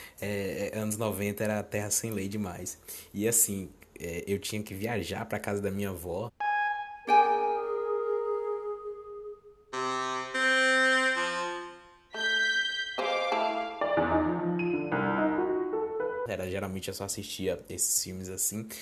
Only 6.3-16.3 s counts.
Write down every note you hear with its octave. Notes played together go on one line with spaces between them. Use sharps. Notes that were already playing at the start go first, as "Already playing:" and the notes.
G#5
D4 G#4 A#4 G5 G#5
C3
C4
F3
A3 G6 B6
G#3 C5 D#5 F5 D6
A3 E4 F5 A5
D5
E2
D#4
F3
F3
D#7
D3
C2
D#4
F#4
A4
B4